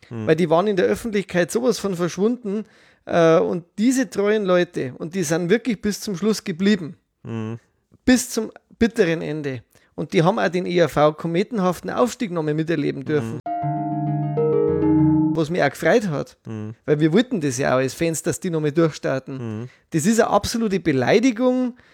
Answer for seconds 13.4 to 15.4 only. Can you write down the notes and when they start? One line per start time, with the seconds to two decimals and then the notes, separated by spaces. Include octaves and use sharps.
13.46 D#4 F5
13.62 D3
13.76 G#3
13.91 G#3
14.07 G#3
14.22 D#4
14.37 G#3 A#4
14.52 D3 G#4
14.67 F2
14.82 G#3 D#4
14.98 D3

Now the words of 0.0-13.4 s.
Hm. Weil die waren in der Öffentlichkeit sowas von verschwunden. Äh, und diese treuen Leute, und die sind wirklich bis zum Schluss geblieben. Hm. bis zum bitteren Ende. Und die haben auch den ERV kometenhaften Aufstieg nochmal miterleben dürfen, mhm.